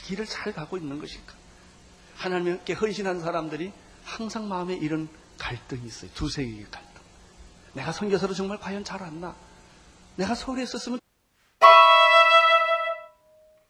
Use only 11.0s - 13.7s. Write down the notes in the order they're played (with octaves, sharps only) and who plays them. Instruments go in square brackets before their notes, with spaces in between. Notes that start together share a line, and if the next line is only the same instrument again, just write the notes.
[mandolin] D#5 B5 C#6 [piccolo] E5